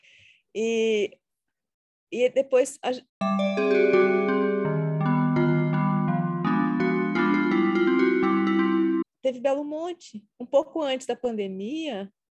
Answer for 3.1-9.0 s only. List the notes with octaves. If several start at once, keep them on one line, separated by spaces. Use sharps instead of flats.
G3 E5
D5
C4 G#4
G4
F#4
G3 F#4
C4
D#3
G3
B3
D#3 F4
G3 B3
F3
G#3 B3 D4
F3 F#4
G#3 B3 D4 F4
F4
G3 E4
F4
C4
F#4
G3 E4
E4
C4